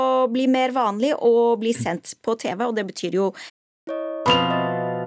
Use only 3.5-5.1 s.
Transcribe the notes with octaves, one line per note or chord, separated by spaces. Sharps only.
E4 C#5 D#5
B2 F3 C4 B5 D#6 F7
D#5 E5 A6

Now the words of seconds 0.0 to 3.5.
bli mer vanlig og bli sendt på TV, og det betyr jo